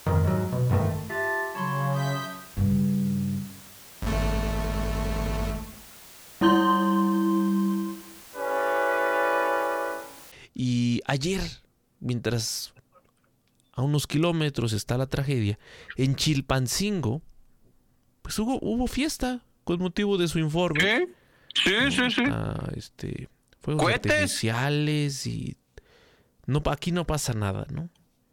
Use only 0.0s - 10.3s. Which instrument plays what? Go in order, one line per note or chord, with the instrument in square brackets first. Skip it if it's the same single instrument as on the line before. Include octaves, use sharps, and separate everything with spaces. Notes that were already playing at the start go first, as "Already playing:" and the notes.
[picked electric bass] F2 G#2 D#3
G#2 F#3
B2
A1 G2 D#3 A3
[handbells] F4 G4 E5 [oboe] A5
[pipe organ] C#3 [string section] F#3 [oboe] C#5 [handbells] A5 B5 C6
[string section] E5 G6 B6 [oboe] D#6
[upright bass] G2 C#3
[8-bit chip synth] G#1 A3
[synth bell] G3 E4 C6 G6 G7
[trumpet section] C#4 E4 G4 A4 B4 D5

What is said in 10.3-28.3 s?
Y ayer, mientras a unos kilómetros está la tragedia, en Chilpancingo, pues hubo, hubo fiesta con motivo de su informe. ¿Qué? Sí, sí, sí. este, fuegos artificiales y no, aquí no pasa nada, ¿no?